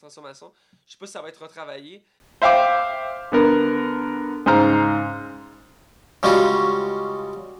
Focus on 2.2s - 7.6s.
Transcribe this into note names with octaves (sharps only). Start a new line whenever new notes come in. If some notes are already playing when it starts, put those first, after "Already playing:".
C5 E5 F5 G5 D6
D3 B3 A#4
G#2 C#3 C5 A#5 F6
C#3 G3 G#3 C#4 F4 F#4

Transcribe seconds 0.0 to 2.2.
transformation. Je sais pas si ça va être retravaillé,